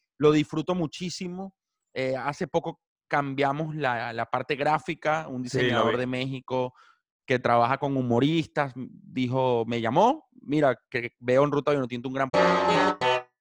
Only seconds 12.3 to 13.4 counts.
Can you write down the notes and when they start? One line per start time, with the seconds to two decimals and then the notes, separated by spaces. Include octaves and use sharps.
12.34 F2 F3
12.68 G#3
12.74 F#2 F#3
13.01 B2 B3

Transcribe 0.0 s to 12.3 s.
Lo disfruto muchísimo. Eh, hace poco cambiamos la, la, parte gráfica, un diseñador de México que trabaja con humoristas, dijo, me llamó, mira, que veo en Ruta Vinotinto un gran